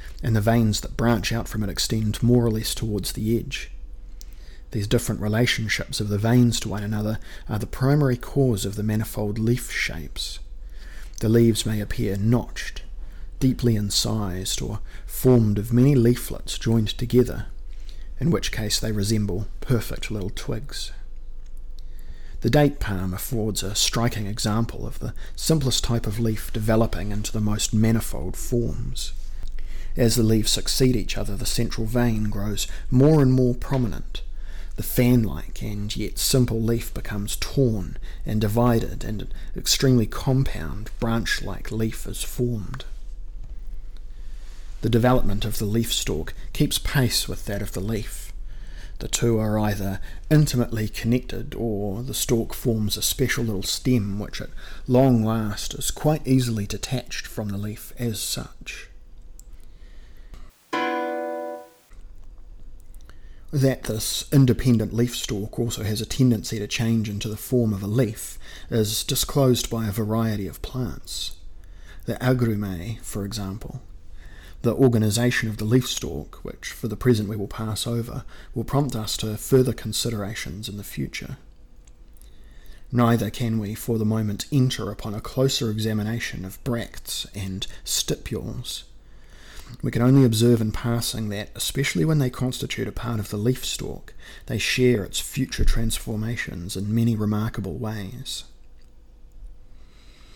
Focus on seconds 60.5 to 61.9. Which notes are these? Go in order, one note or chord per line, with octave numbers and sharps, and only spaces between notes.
B3 D4 E4 F4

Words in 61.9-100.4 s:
That this independent leaf stalk also has a tendency to change into the form of a leaf is disclosed by a variety of plants. The agrume, for example. The organisation of the leaf stalk, which for the present we will pass over, will prompt us to further considerations in the future. Neither can we for the moment enter upon a closer examination of bracts and stipules we can only observe in passing that, especially when they constitute a part of the leaf stalk, they share its future transformations in many remarkable ways.